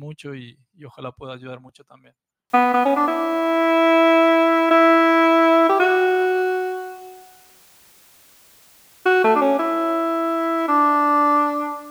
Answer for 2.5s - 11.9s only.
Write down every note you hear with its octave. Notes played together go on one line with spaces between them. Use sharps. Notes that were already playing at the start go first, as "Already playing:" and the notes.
B3
B3
C#4
D4
E4
E4
G4
F#4
F#4
A3
D4
C#4
E4
D4